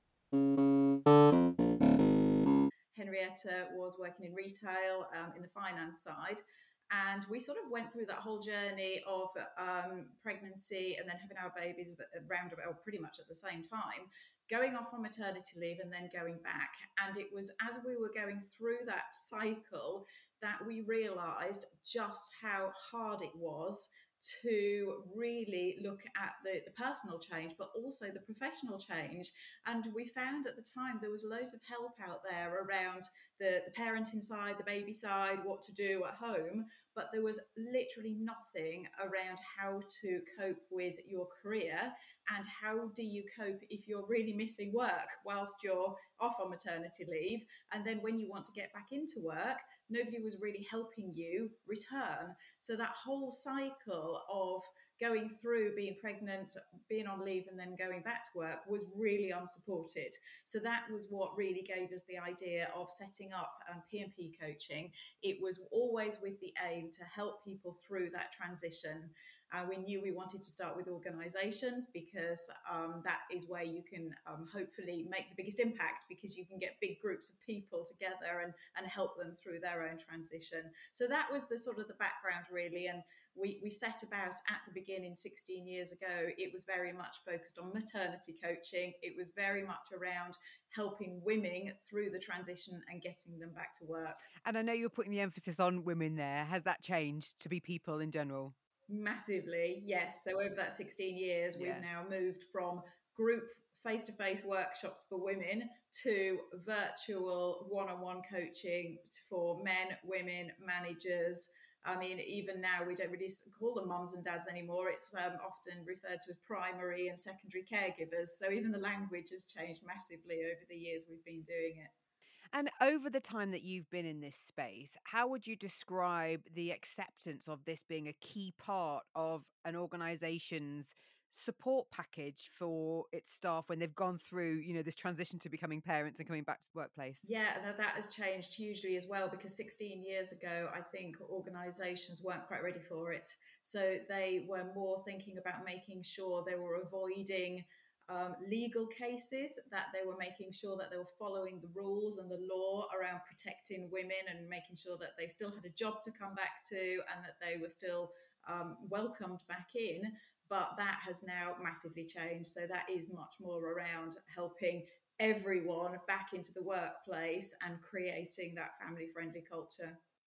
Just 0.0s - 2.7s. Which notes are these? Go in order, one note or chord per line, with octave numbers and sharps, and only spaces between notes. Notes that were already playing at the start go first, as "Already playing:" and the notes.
C#3
C#3
D3
F2
A#1
D1
G#1
C#2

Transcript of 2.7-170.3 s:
Henrietta was working in retail um, in the finance side. And we sort of went through that whole journey of um, pregnancy and then having our babies around about pretty much at the same time going off on maternity leave and then going back. And it was as we were going through that cycle that we realized just how hard it was to really look at the, the personal change, but also the professional change. And we found at the time there was loads of help out there around the, the parenting side, the baby side, what to do at home, but there was literally nothing around how to cope with your career and how do you cope if you're really missing work whilst you're off on maternity leave. And then when you want to get back into work, nobody was really helping you return. So that whole cycle of going through being pregnant, being on leave, and then going back to work was really unsupported. So that was what really gave us the idea of setting up um, P&P coaching. It was always with the aim to help people through that transition. Uh, we knew we wanted to start with organizations because um, that is where you can um, hopefully make the biggest impact because you can get big groups of people together and, and help them through their own transition. So that was the sort of the background, really. And we, we set about at the beginning 16 years ago, it was very much focused on maternity coaching. It was very much around helping women through the transition and getting them back to work. And I know you're putting the emphasis on women there. Has that changed to be people in general? Massively, yes. So over that 16 years, we've now moved from group face to face workshops for women to virtual one on one coaching for men, women, managers. I mean, even now we don't really call them mums and dads anymore. It's um, often referred to as primary and secondary caregivers. So even the language has changed massively over the years we've been doing it. And over the time that you've been in this space, how would you describe the acceptance of this being a key part of an organization's support package for its staff when they've gone through, you know, this transition to becoming parents and coming back to the workplace? Yeah, that has changed hugely as well because 16 years ago, I think organizations weren't quite ready for it. So they were more thinking about making sure they were avoiding um, legal cases that they were making sure that they were following the rules and the law around protecting women and making sure that they still had a job to come back to and that they were still um, welcomed back in. But that has now massively changed. So that is much more around helping everyone back into the workplace and creating that family friendly culture.